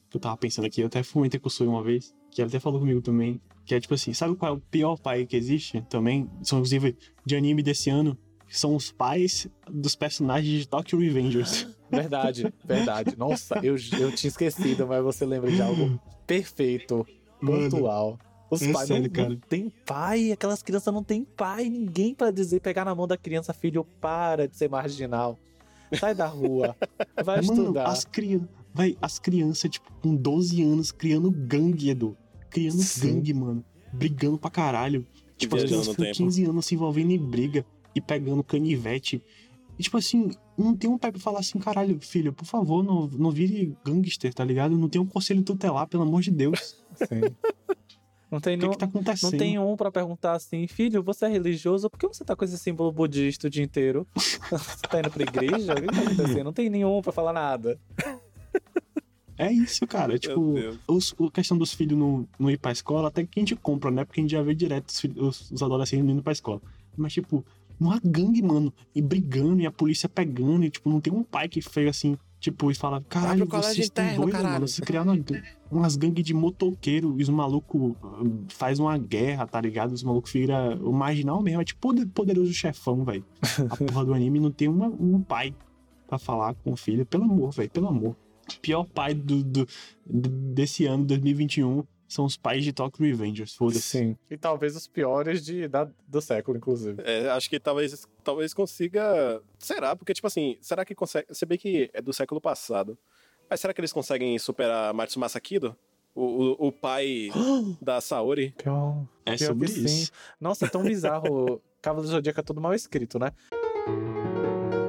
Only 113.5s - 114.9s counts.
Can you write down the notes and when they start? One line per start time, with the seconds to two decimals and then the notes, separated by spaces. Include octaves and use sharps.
113.52 A#4
113.63 A4
113.75 G#4
113.86 A2 G4
114.06 A2
114.16 G#4
114.24 F#3
114.36 A#4
114.43 F#3 A4
114.62 A2
114.72 A#4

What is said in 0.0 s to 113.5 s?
Eu tava pensando aqui, eu até comentei com o uma vez, que ela até falou comigo também. Que é tipo assim, sabe qual é o pior pai que existe? Também, são inclusive de anime desse ano. que São os pais dos personagens de Tokyo Revengers. Verdade, verdade. Nossa, eu, eu tinha esquecido, mas você lembra de algo perfeito, Mano, pontual. Os é pais sério, não, cara. não tem pai, aquelas crianças não tem pai, ninguém pra dizer, pegar na mão da criança, filho, para de ser marginal. Sai da rua, vai Mano, estudar. as, crian vai, as crianças, tipo, com 12 anos, criando gangue, Edu. Criando Sim. gangue, mano. Brigando pra caralho. Tipo, as crianças tempo. 15 anos se envolvendo em briga e pegando canivete. E, tipo assim, não tem um pai pra falar assim, caralho, filho, por favor, não, não vire gangster, tá ligado? Não tem um conselho tutelar, pelo amor de Deus. Sim. Não tem, O que, não, que tá acontecendo? não tem um pra perguntar assim, filho, você é religioso? Por que você tá com esse símbolo budista o dia inteiro? você tá indo pra igreja? O que tá acontecendo? Não tem nenhum pra falar nada. É isso, cara. Tipo, os, a questão dos filhos não, não ir pra escola, até que a gente compra, né? Porque a gente já vê direto os, filhos- os, adolescentes indo pra escola. Mas, tipo, não há gangue, mano. E brigando, e a polícia pegando, e, tipo, não tem um pai que fez assim, tipo, e fala: caralho, vocês estão doidos, caralho." mano. Vocês criaram uma umas gangues de motoqueiro, e os malucos uh, faz uma guerra, tá ligado? Os malucos viram o marginal mesmo. É tipo poder- poderoso chefão, velho. A porra do anime não tem uma- um pai pra falar com o filho. Pelo amor, velho, pelo amor. Pior pai do, do- desse ano, 2021, são os pais de Tokyo Revengers. Foda-se. Sim. E talvez os piores de, da- do século, inclusive. É, acho que talvez, talvez consiga. Será? Porque, tipo assim, será que consegue. Você vê que é do século passado. Mas será que eles conseguem superar Matsumasa Kido? O, o, o pai da Saori? Pior, É pior sobre que sim. isso. Nossa, é tão bizarro. Cavaleiro do Zodíaco é tudo mal escrito, né?